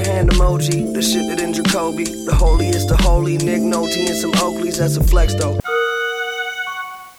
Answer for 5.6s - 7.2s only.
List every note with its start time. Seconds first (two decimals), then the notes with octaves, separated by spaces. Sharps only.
5.65 A#4 F#5 D#6 F6
6.67 C#6 C#7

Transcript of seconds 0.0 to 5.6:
hand emoji, the shit that in Jacoby. The holiest, the holy, Nick Nolte and some Oakleys, that's a flex though.